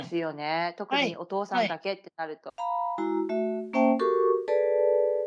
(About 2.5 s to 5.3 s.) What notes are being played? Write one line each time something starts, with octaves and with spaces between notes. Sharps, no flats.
F5 A#5 B5
G#3 E4 F#4 A#5
A3 F#4 E5
A#3 C#4 C5 E5 G5 A5
F#4 G4 A4 A#4 C#6 D6
G#4 A4 B4 D5 A5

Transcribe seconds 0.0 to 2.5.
ですよね。特はいにお父さんだけってなると。